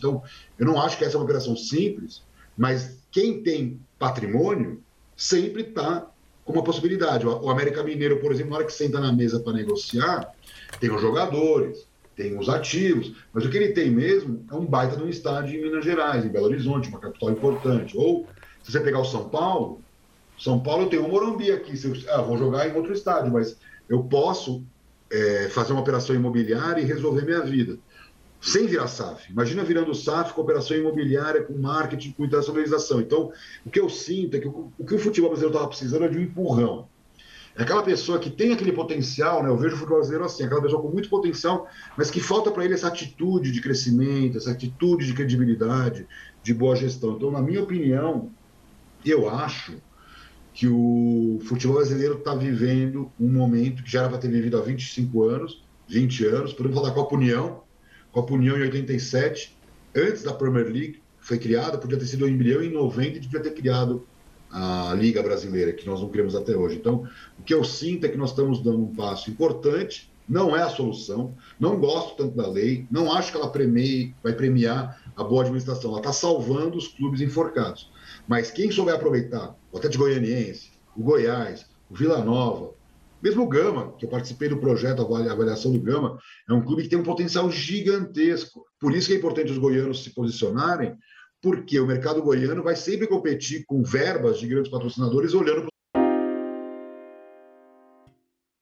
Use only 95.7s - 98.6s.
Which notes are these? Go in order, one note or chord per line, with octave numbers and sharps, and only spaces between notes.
C4 D#4 F4 G4